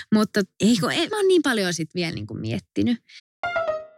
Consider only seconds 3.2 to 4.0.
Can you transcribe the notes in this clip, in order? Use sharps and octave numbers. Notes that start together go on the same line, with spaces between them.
F5
E5
D#5